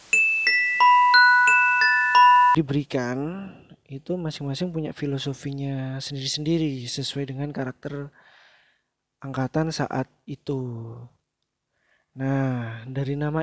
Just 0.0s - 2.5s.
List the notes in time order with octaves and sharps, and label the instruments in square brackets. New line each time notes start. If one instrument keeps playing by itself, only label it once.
[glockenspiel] E7
B6
B5
F#6
E7
A6
B5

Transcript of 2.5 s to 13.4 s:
diberikan itu masing-masing punya filosofinya sendiri-sendiri sesuai dengan karakter angkatan saat itu. Nah, dari nama